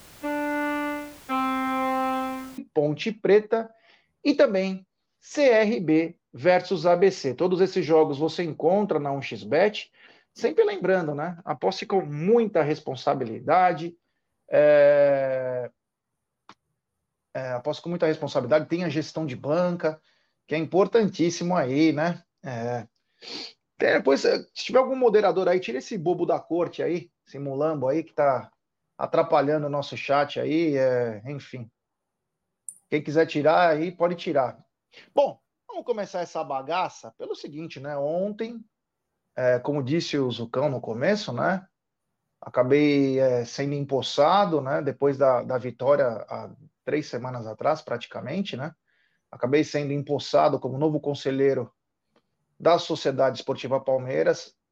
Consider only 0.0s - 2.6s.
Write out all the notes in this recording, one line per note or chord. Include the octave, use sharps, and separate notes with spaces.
D4
C4